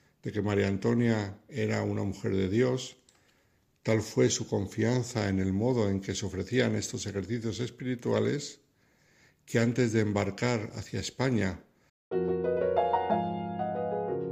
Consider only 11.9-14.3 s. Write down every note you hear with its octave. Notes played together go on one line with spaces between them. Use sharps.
F2 F3 F#4 A#4
F#4 A#4
B4 D#5
B4
A#4 C#5
F5 G#5
F#5 A#5
G#2 F3 F5 G#5
D#5 F#5
B4 D#5
G#4 B4
C#3 F3 F#4 A#4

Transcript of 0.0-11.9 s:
de que María Antonia era una mujer de Dios, tal fue su confianza en el modo en que se ofrecían estos ejercicios espirituales, que antes de embarcar hacia España